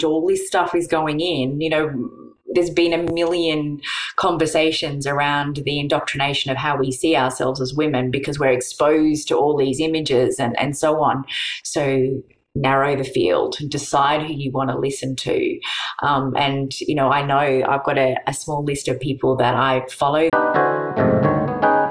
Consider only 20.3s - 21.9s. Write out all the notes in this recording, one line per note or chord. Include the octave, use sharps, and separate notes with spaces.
B3 D4 D#4 G4 B4
D3 E3 E4 F#4 C5 G#5
A1 F2 G#2 C3 D#3 A3
G1 D2 D#3 C#5
B3
C#4 D#4 G#4 B4 G5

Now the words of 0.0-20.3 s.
all this stuff is going in you know there's been a million conversations around the indoctrination of how we see ourselves as women because we're exposed to all these images and, and so on. So narrow the field and decide who you want to listen to. Um, and, you know, I know I've got a, a, small list of people that I follow